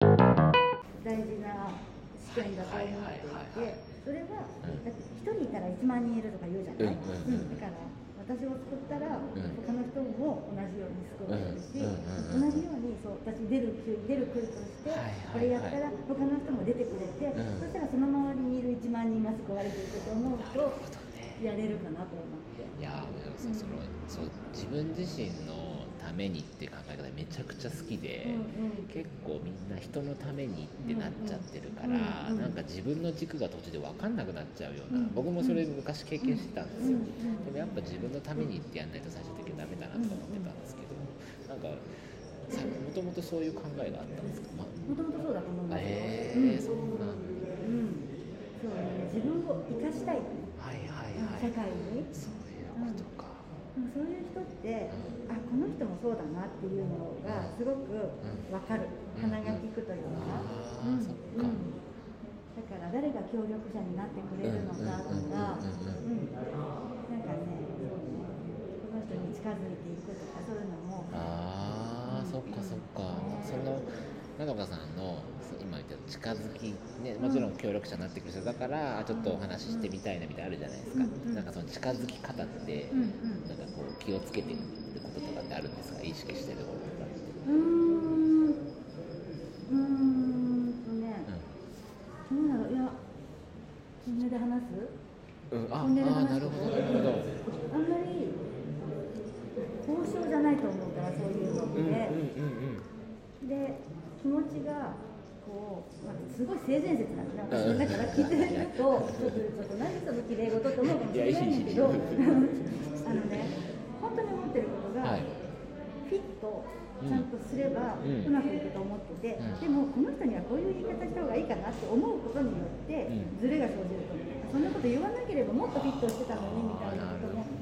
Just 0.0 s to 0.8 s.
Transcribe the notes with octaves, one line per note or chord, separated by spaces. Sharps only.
G#1
B1
D#2
B4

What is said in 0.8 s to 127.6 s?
大事な 試験だと思っていてそれはだって1人いたら1万人いるとか言うじゃない、うんだから私を救ったら、ん。他の人も同じように救われるし、同じようにそう私出る杭出る杭として、これやったら他の人も出てくれて、ん。そしたらその周りにいる1万人が救われていくと思うと やれるかなと思って。いやそのそう自分自身のためにって考え方めちゃくちゃ好きで、うんうん。結構みんな人のためにってなっちゃってるから、うんうんなんか自分の軸が途中で分かんなくなっちゃうような、うん僕もそれ昔経験してたんですよ、うんうんでもやっぱ自分のためにってやんないと最終的にダメだなとか思ってたんですけど、なんかさもともとそういう考えがあったんですか、まもともとそうだと思うんあ、ですよ。えーうん。そんだうん。そうね、自分を生かしたい、はいはいはい。社会に。そういうことか、でもそういう人って、あこの人もそうだなっていうのがすごくわかる、うん。鼻が利くというか、あーそっか。だから誰が協力者になってくれるのかとか、うん。うん。うん。うん。うん。なん。かね、この人に近づいていくとかそういうのも、ああそっかそっかそのなのかさんの今言った近づきねもちろん協力者になってくる人だからちょっとお話ししてみたいなみたいなのあるじゃないですか、うんうんなんかその近づき方って、うんうんなんかこう気をつけてるってこととかってあるんですか？意識してることとかうーん、うーんとね、どうだろう、いや、本音で話す？うん。ああなるほどなるほど。あんまり交渉じゃないと思うからそういうのって、うんうんうん。で気持ちがこう、まあ、すごい性善説なんだな私だから聞いてるとちょっと何その綺麗事って思うかもしれないんだけどあのね本当に思ってることが、はいフィットちゃんとすればうまくいくと思ってて、うん。でもこの人にはこういう言い方した方がいいかなって思うことによってうん。ズレが生じると思う。そんなこと言わなければもっとフィットしてたのにみたいなことも